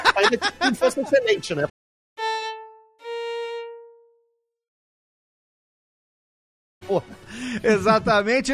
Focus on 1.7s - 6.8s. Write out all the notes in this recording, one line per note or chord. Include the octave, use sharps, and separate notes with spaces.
A4
A#4